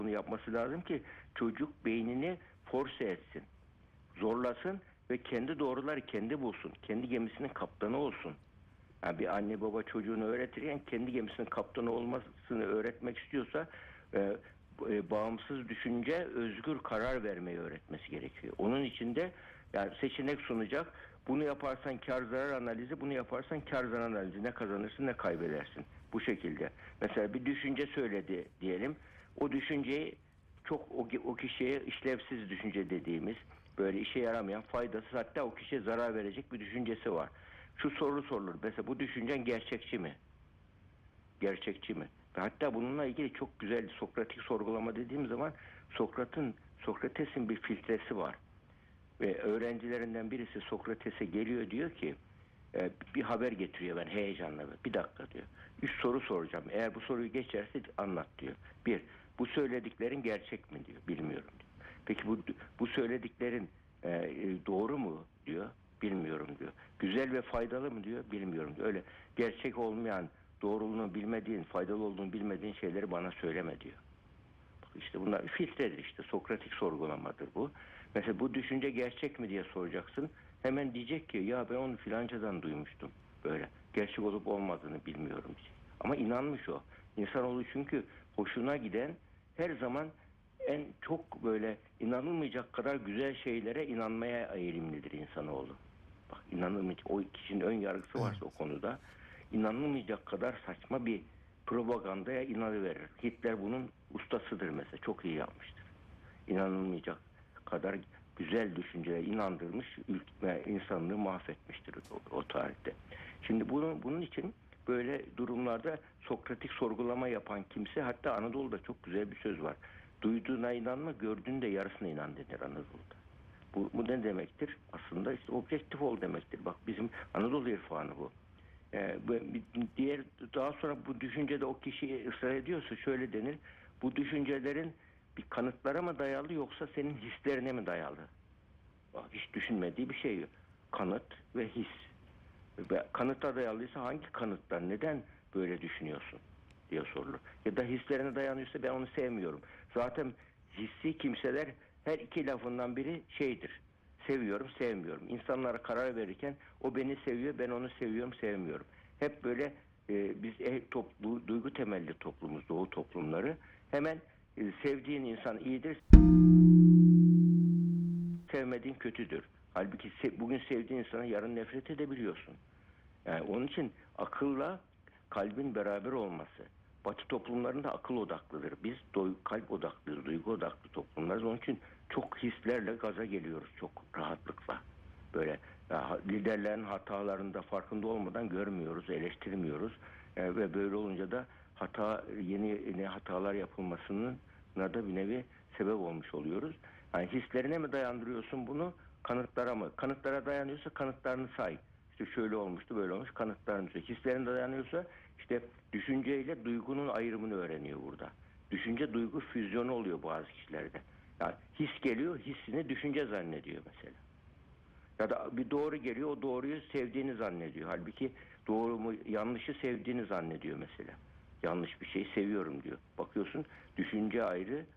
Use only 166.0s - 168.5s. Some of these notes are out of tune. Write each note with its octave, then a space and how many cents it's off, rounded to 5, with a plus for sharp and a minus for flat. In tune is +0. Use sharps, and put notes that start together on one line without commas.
F3 -20 D#4 +0